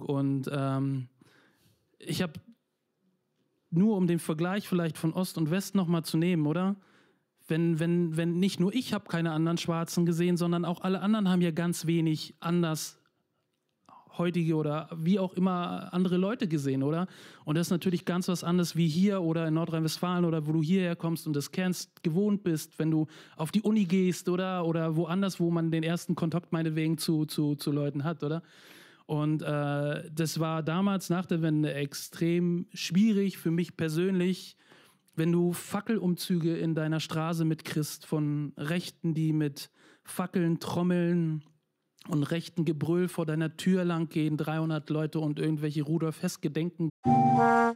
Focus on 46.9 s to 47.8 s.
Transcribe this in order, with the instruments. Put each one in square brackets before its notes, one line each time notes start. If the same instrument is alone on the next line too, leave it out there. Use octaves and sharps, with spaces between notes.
[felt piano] B2 D3 A#3 [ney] G5
[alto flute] A#3 [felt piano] B5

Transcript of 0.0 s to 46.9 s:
Und ähm, ich habe nur um den Vergleich vielleicht von Ost und West nochmal zu nehmen, oder? Wenn, wenn, wenn nicht nur ich habe keine anderen Schwarzen gesehen, sondern auch alle anderen haben ja ganz wenig anders heutige oder wie auch immer andere Leute gesehen, oder? Und das ist natürlich ganz was anderes wie hier oder in Nordrhein-Westfalen oder wo du hierher kommst und das kennst, gewohnt bist, wenn du auf die Uni gehst, oder? Oder woanders, wo man den ersten Kontakt meinetwegen zu, zu, zu Leuten hat, oder? Und äh, das war damals nach der Wende extrem schwierig für mich persönlich, wenn du Fackelumzüge in deiner Straße mitkriegst von Rechten, die mit Fackeln trommeln und rechten Gebrüll vor deiner Tür lang gehen, 300 Leute und irgendwelche Rudolf Hess Gedenken